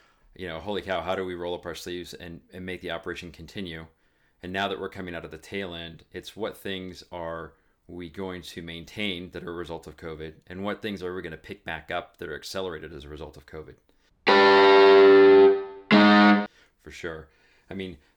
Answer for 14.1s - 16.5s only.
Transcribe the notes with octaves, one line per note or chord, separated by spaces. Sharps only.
G4 B4
G#3 D#4